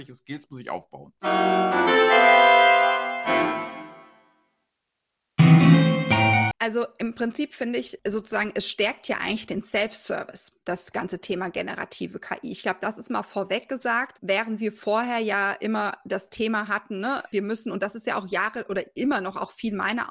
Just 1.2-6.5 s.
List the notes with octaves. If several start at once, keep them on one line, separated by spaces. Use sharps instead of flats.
F#3 G3 A#3 D#4 E4 F#4
F2 D4 E4
C4 A4
B3 G4 B4 C5 E5 F5
D#2 A2 F3 A3 C4
D#3 E3 F#3 B3 C4 D#4
E3 A3 C4 C#4 F4
C5
A2 G5 A#5
F#5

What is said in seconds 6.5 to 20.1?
Also im Prinzip finde ich sozusagen, es stärkt ja eigentlich den Self-Service, das ganze Thema generative KI. Ich glaube, das ist mal vorweg gesagt, während wir vorher ja immer das Thema hatten, ne, wir müssen, und das ist ja auch Jahre oder immer noch auch viel meine